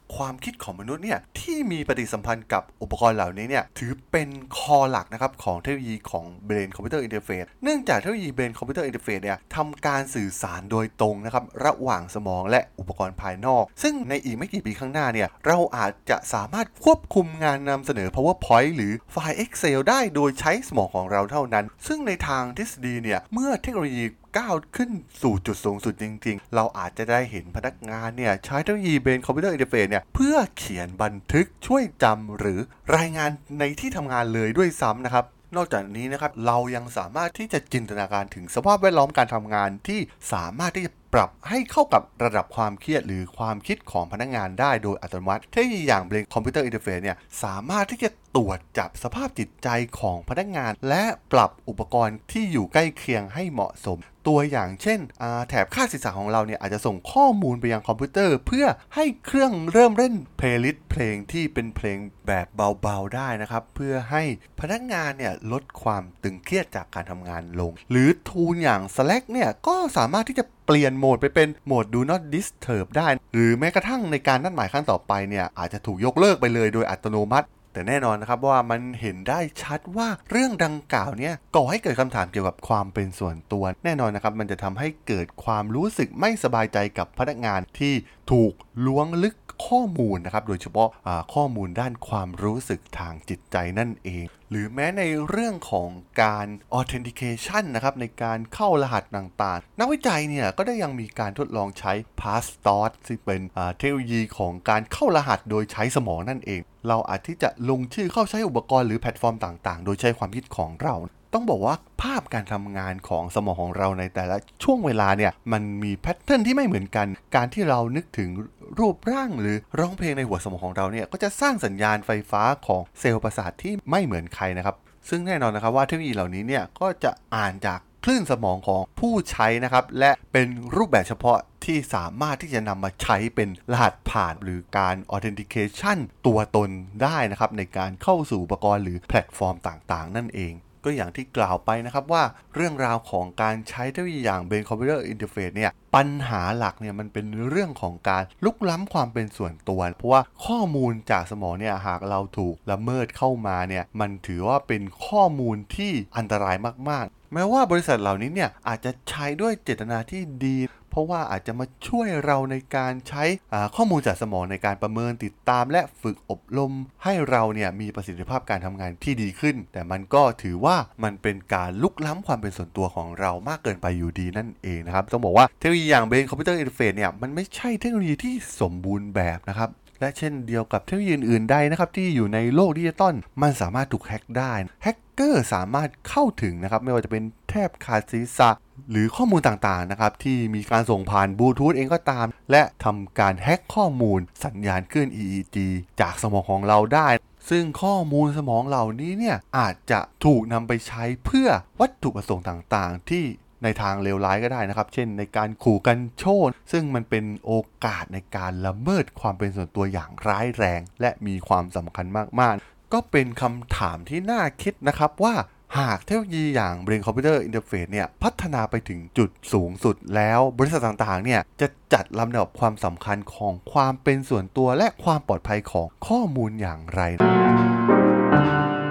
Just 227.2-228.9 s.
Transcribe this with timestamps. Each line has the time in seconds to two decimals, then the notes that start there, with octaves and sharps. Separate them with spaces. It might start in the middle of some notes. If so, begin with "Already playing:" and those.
Already playing: A#2 F#3 A3
227.45 A#2
227.88 G3 C4 D#4 G4
228.32 D3